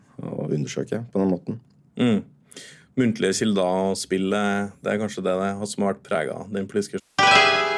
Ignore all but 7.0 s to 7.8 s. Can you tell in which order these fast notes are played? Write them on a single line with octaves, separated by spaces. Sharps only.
G4 B4 G#5 E5 G#4